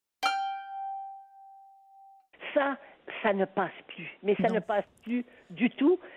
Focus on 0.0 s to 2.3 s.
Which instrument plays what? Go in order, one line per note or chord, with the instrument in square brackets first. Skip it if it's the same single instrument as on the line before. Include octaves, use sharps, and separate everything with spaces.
[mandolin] G5 F6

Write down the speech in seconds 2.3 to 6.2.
Ça, ça ne passe plus. Mais ça ne passe plus du tout.